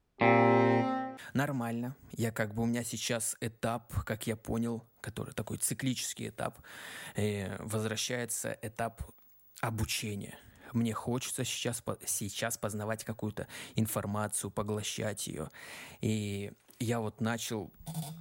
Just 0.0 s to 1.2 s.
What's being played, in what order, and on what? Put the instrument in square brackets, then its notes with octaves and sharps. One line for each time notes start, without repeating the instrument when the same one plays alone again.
[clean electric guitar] A#2 [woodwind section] C4 [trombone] G4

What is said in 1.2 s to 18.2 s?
нормально. Я как бы у меня сейчас этап, как я понял, который такой циклический этап, э, возвращается этап обучения. Мне хочется сейчас, сейчас познавать какую-то информацию, поглощать ее. И я вот начал